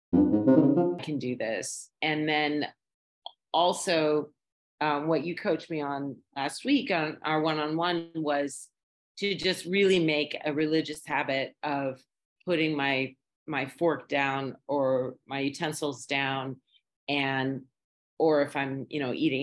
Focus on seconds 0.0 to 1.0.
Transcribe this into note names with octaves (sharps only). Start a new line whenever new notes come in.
F2
G2
G#2
C3
D#3
C#3
F3